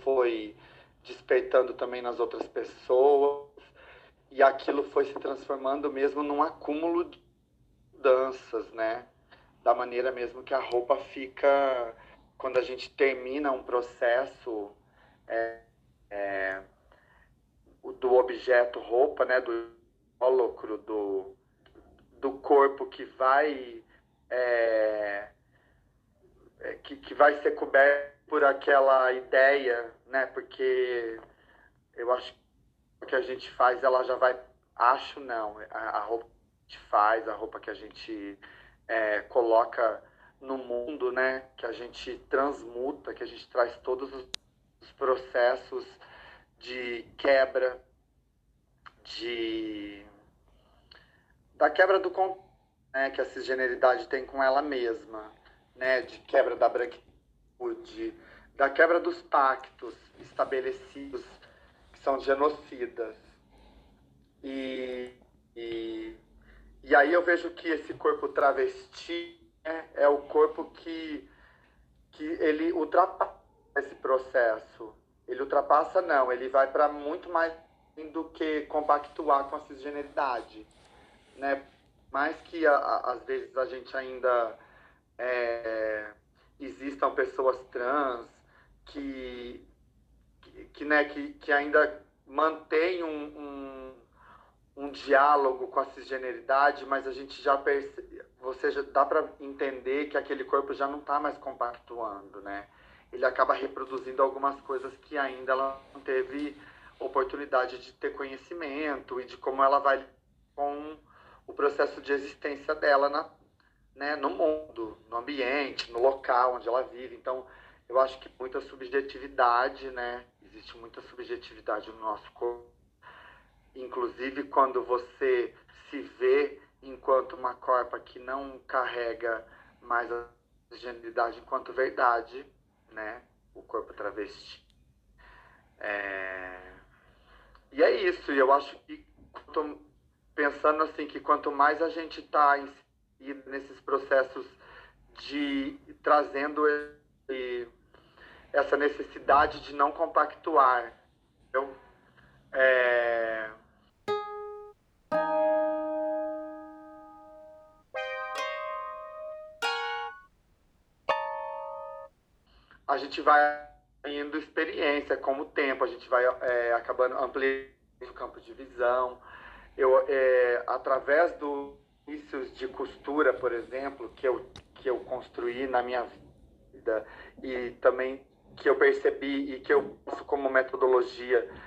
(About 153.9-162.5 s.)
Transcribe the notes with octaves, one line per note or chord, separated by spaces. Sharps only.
G#4
D#4 G#5
C5 D#5 G5
C5 C#5 D#5
A#4 G#5 C#6 F#6
C#5 D#5 A5 A#5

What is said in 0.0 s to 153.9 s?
foi despertando também nas outras pessoas, e aquilo foi se transformando mesmo num acúmulo de danças, né? Da maneira mesmo que a roupa fica, quando a gente termina um processo é, é, do objeto roupa, né? Do holocro, do, do corpo que vai é, é, que, que vai ser coberto por aquela ideia, né? Porque eu acho que a gente faz, ela já vai. Acho não. A, a roupa que a gente faz, a roupa que a gente é, coloca no mundo, né? Que a gente transmuta, que a gente traz todos os processos de quebra, de da quebra do né, que a cisgeneridade tem com ela mesma, né, de quebra da branquitude, da quebra dos pactos estabelecidos que são genocidas. E, e, e aí eu vejo que esse corpo travesti né, é o corpo que, que ele ultrapassa esse processo. Ele ultrapassa, não, ele vai para muito mais do que compactuar com a cisgeneridade né? Mais que a, a, às vezes a gente ainda é, existam pessoas trans que, que, que, né, que, que ainda mantém um, um, um diálogo com a cisgeneridade, mas a gente já percebe, você já dá para entender que aquele corpo já não está mais compactuando, né? Ele acaba reproduzindo algumas coisas que ainda ela não teve oportunidade de ter conhecimento e de como ela vai com o processo de existência dela na, né, no mundo, no ambiente, no local onde ela vive. Então, eu acho que muita subjetividade, né? Existe muita subjetividade no nosso corpo. Inclusive quando você se vê enquanto uma corpa que não carrega mais a genialidade enquanto verdade, né? O corpo travesti. É... E é isso, e eu acho que pensando assim que quanto mais a gente está nesses processos de trazendo essa necessidade de não compactuar, então, é,